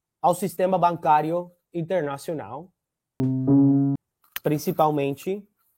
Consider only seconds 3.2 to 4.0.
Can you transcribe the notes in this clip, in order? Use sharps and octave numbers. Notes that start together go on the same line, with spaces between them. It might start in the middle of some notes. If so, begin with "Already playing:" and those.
Already playing: C3
C#3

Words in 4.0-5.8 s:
principalmente